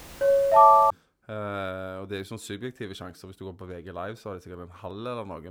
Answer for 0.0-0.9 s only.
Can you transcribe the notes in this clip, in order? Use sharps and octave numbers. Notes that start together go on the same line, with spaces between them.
C#5
E5 A5 D6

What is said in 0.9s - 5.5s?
Eh, og det er jo sånn subjektive sjanser. Hvis du går på VG Live, så har de sikkert en halv eller noe.